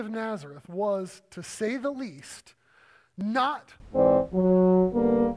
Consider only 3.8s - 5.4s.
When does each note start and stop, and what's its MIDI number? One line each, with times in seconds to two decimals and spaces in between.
3.94 4.18 44
3.94 4.18 52
3.94 4.18 60
3.94 4.18 74
4.33 4.85 54
4.92 5.27 50
4.92 5.27 55
4.92 5.27 58
4.92 5.27 59